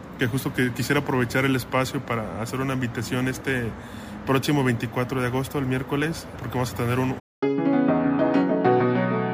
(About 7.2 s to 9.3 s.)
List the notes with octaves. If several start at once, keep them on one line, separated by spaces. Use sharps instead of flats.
C#3 G#4
E3
C#4
B3
E2 D#4
C#3
E3 D#4
F#3 C#4
A3 D#4
B2 F#4
B2
F#3
A3